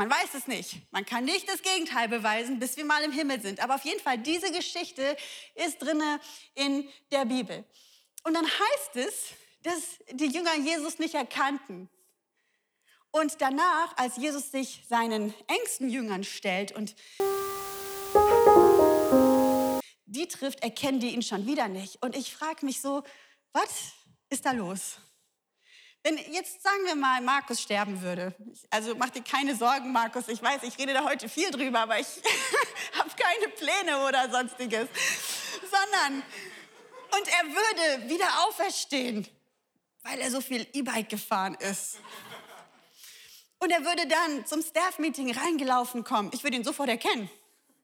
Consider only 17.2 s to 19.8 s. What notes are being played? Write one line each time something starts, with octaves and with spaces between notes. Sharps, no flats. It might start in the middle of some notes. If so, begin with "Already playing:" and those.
Already playing: G4
G#4
A#4
G#4
F4
G4
D#4
C4